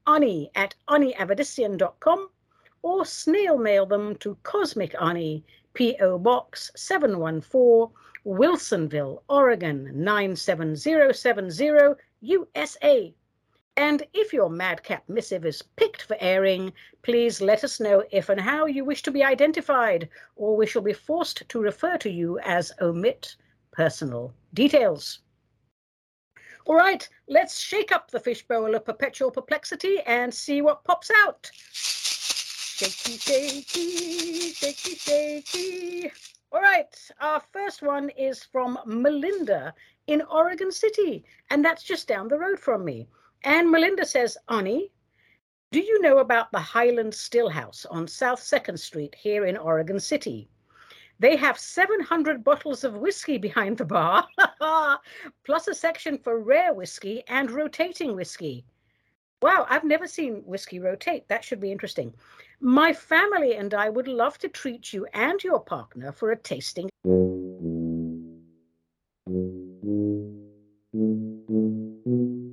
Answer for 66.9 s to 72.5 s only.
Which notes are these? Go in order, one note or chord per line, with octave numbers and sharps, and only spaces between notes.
F#2
E2
F#2
G#2
A2
A2
B2